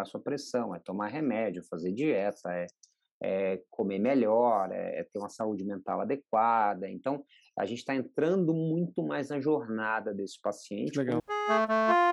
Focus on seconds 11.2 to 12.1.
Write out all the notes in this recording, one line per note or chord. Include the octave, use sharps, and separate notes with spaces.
G#4
A3
A3
F4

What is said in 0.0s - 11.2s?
a sua pressão? É tomar remédio, fazer dieta, é é, comer melhor, é, é, ter uma saúde mental adequada. Então, a gente está entrando muito mais na jornada desse paciente Legal.